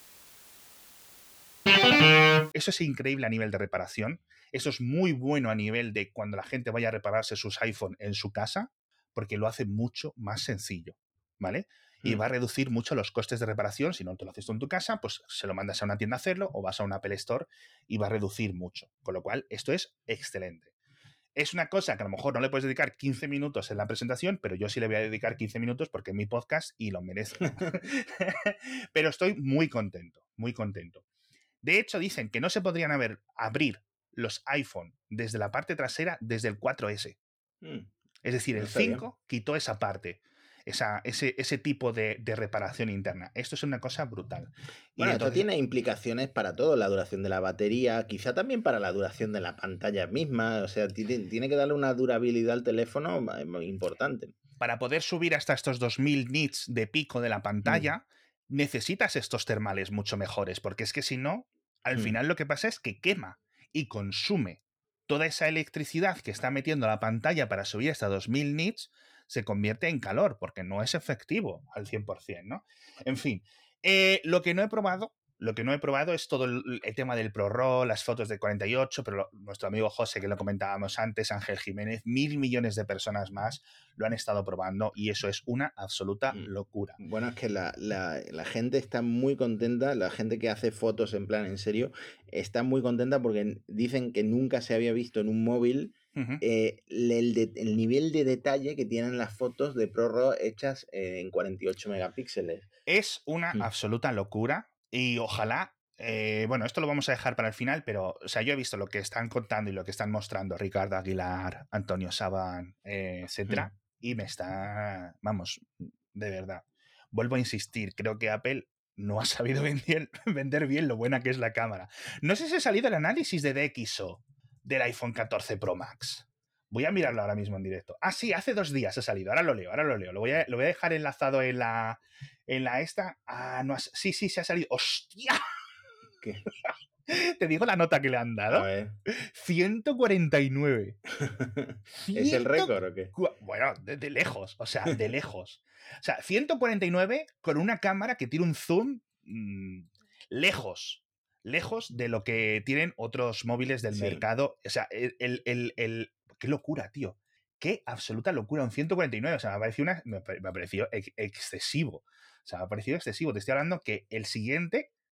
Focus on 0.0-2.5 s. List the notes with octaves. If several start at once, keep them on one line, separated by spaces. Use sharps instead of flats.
G3
G4
B3
D4
D#3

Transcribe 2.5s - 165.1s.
Eso es increíble a nivel de reparación. Eso es muy bueno a nivel de cuando la gente vaya a repararse sus iPhone en su casa porque lo hace mucho más sencillo, ¿vale? Y mm. va a reducir mucho los costes de reparación. Si no te lo haces tú en tu casa, pues se lo mandas a una tienda a hacerlo o vas a un Apple Store y va a reducir mucho. Con lo cual, esto es excelente. es una cosa que a lo mejor no le puedes dedicar 15 minutos en la presentación, pero yo sí le voy a dedicar 15 minutos porque es mi podcast y lo merece. pero estoy muy contento, muy contento. De hecho, dicen que no se podrían haber, abrir los iPhone desde la parte trasera desde el 4S. Mm. Es decir, el 5 quitó esa parte esa, ese, ese tipo de, reparación interna. Esto es una cosa brutal. Bueno, esto tiene implicaciones para todo, la duración de la batería, quizá también para la duración de la pantalla misma, o sea, tiene, que darle una durabilidad al teléfono eh, importante. Para poder subir hasta estos 2000 nits de pico de la pantalla, mm. necesitas estos termales mucho mejores, porque es que si no, al mm. final lo que pasa es que quema y consume toda esa electricidad que está metiendo la pantalla para subir hasta 2000 nits se convierte en calor, porque no es efectivo al 100%, ¿no? En fin, eh, lo que no he probado lo que no he probado es todo el, tema del ProRAW, las fotos de 48, pero nuestro amigo José, que lo comentábamos antes, Ángel Jiménez, mil millones de personas más lo han estado probando y eso es una absoluta mm. locura. Bueno, es que la, gente está muy contenta, la gente que hace fotos en plan en serio, está muy contenta porque dicen que nunca se había visto en un móvil eh, el, nivel de detalle que tienen las fotos de ProRAW hechas eh, en 48 megapíxeles. Es una mm. absoluta locura y ojalá, eh, bueno, esto lo vamos a dejar para el final, pero, o sea, yo he visto lo que están contando y lo que están mostrando Ricardo Aguilar, Antonio Saban, eh, etcétera, mm. y me está, vamos, de verdad. Vuelvo a insistir, creo que Apple no ha sabido vender, vender bien lo buena que es la cámara. No sé si ha salido el análisis de DxO del iPhone 14 Pro Max. Voy a mirarlo ahora mismo en directo. Ah, sí, hace dos días ha salido. Ahora lo leo, ahora lo leo. Lo voy a, lo voy a dejar enlazado en la, en la esta. Ah, no, sí, sí, se ha salido. ¡Hostia! ¿Qué? Te digo la nota que le han dado. 149. ¿Es el récord o qué? Bueno, de, lejos, o sea, de lejos. O sea, 149 con una cámara que tiene un zoom mm, lejos lejos de lo que tienen otros móviles del mercado. O sea, el, el, qué locura, tío. Qué absoluta locura. Un 149. O sea, me ha parecido, una, me, ha parecido excesivo. O sea, me ha parecido excesivo. Te estoy hablando que el siguiente